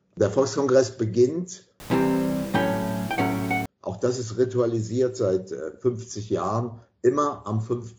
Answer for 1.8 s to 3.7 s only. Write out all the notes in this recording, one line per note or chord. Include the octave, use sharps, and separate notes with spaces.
C2 C3 E3 G3 C4
A2 F#3 A3 C#4 G5
G5
A2 F#3 A3 C#4 F#5
F#5